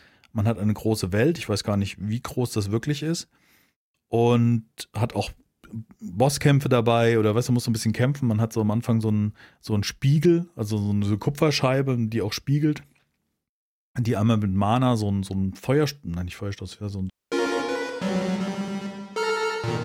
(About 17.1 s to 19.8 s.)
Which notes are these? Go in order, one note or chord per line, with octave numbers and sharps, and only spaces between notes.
C#4 F4 A#4
B4
F#3 G3
G3
A4 A#5 F6
A#2 D#3